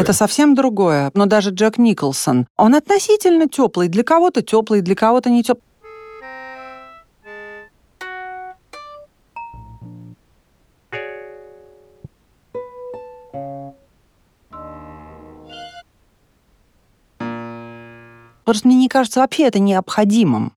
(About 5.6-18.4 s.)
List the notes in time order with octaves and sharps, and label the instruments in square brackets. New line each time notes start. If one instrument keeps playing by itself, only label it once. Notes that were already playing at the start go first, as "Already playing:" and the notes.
[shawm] G#4 [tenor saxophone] A4
[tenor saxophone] C4 [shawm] A#5
[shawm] E5
[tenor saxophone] G#3 [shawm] A5
[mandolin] F#4
D5
[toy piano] A#5
[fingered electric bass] A#1 A2
A#2 F3 D4
[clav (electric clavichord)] F#4 G#4 C#5 D5
[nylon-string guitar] B4
A5
C#3
[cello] D#2 [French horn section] D4 D#5 [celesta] C6 E6
[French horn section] G#2 B2 D#3
[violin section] F5 F#6 [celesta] F7 G7
[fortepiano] A#2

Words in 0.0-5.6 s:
Это совсем другое. Но даже Джек Николсон, он относительно теплый. Для кого-то теплый, для кого-то не теплый.